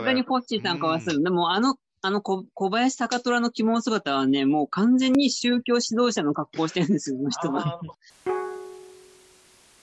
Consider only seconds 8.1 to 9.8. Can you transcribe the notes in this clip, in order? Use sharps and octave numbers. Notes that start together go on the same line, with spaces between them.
F#4 G#4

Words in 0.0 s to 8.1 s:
すがにホッシーさんかわいそう。でも、あの、あの小、小林高虎の着物姿はね、もう完全に宗教指導者の格好をしてるんですよ、この人は。